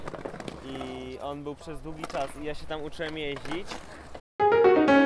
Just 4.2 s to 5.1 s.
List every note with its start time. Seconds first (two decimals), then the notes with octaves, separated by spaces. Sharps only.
4.40 G#4
4.52 A#4
4.64 F#4
4.76 D#4
4.88 C#4